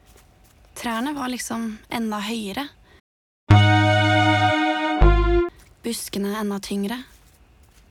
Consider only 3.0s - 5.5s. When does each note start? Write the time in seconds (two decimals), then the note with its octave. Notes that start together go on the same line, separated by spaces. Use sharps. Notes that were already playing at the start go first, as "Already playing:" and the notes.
3.50 G#2 D#4 F#5
5.01 G#1 F4